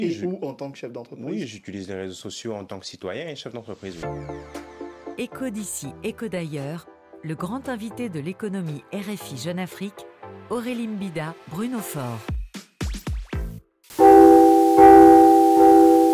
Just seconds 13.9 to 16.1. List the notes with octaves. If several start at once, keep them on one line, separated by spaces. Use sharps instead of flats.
E4 G4 B4 G5
E4 G4 B4 G5
E4 G4 B4 G5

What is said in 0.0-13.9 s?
et ou en tant que chef d'entreprise? Oui, j'utilise les réseaux sociaux en tant que citoyen et chef d'entreprise. Éco d'ici, éco d'ailleurs, le grand invité de l'économie RFI Jeune Afrique, Aurélie Mbida, Bruno Fort.